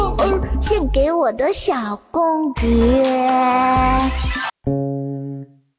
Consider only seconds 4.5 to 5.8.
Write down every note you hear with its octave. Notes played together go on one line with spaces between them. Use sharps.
C#3